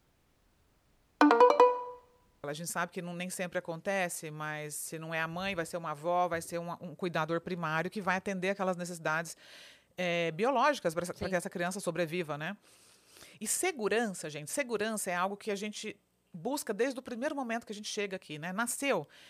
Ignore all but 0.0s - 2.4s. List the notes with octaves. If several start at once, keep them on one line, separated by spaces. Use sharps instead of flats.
D4
A#3
B4
D5
B4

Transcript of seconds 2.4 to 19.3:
A gente sabe que não, nem sempre acontece, mas se não é a mãe, vai ser uma avó, vai ser um, um cuidador primário que vai atender aquelas necessidades é, biológicas para que essa criança sobreviva, né? E segurança, gente, segurança é algo que a gente busca desde o primeiro momento que a gente chega aqui, né? Nasceu,